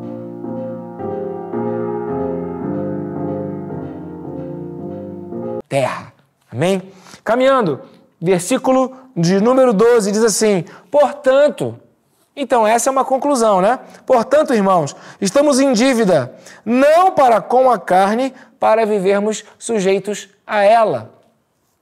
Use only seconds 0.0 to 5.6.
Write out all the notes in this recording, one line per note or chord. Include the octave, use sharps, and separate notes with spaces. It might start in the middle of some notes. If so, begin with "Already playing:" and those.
Already playing: A#2 F3 D4
A#2 F3 C4
G#2 F3 G4
A#2 F3 G#4
G#4
F2 C3 F3 G#4
G2 D3 F3
G2 D3 F3 G#4
F2 D#3 A#4
F2 D3 F3
G2 F3
A#2 F3 A#4
G#4